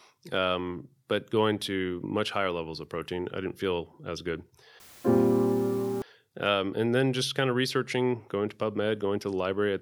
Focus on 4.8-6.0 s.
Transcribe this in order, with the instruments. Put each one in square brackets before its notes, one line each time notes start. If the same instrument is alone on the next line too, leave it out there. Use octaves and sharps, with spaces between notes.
[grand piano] A#2 G3 C4 F4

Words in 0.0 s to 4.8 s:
Um, but going to much higher levels of protein, I didn't feel as good.